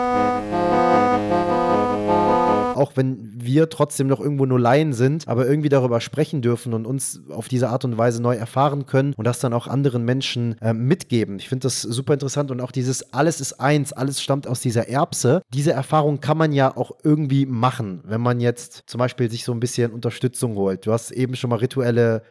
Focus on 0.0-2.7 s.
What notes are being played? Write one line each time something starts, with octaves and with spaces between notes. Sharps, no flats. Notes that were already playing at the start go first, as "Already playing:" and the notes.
Already playing: B3
G#2
G#2
F3
B3
G#2
G#2
F3
B3
G#2
G#2
F3
B3
G#2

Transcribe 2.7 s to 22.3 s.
auch wenn wir trotzdem noch irgendwo nur Laien sind, aber irgendwie darüber sprechen dürfen und uns auf diese Art und Weise neu erfahren können und das dann auch anderen Menschen äh, mitgeben. Ich finde das super interessant und auch dieses Alles ist eins, alles stammt aus dieser Erbse. Diese Erfahrung kann man ja auch irgendwie machen, wenn man jetzt zum Beispiel sich so ein bisschen Unterstützung holt. Du hast eben schon mal rituelle